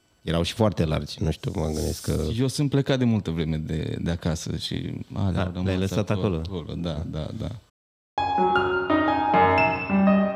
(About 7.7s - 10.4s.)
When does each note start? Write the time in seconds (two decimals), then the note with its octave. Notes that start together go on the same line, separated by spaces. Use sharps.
8.18 G#5
8.38 F#3
8.56 F6
8.90 D#4
9.08 G#5
9.34 F#2
9.58 E7
9.90 G3
10.07 D#5